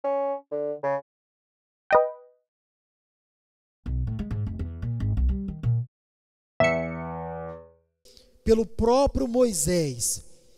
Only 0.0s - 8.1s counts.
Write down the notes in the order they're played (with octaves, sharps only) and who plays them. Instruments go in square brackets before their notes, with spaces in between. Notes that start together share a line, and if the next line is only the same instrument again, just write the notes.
[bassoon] C#4
D3
C#3
[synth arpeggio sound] B4 D#5 G5
[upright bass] B1
A2
G#3
G#2
F1
E2
A#2
G#1
B1
G3
D#3
A#2
[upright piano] E2 [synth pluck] E5 C#7